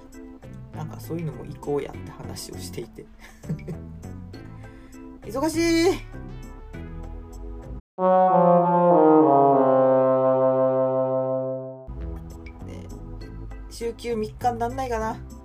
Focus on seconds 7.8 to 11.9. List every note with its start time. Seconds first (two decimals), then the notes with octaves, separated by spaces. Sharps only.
7.99 F#3
8.30 F3
8.60 F3
8.91 D#3
9.21 C#3
9.53 C3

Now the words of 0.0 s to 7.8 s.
なんかそういうのも行こうやって話をしていて。忙しい、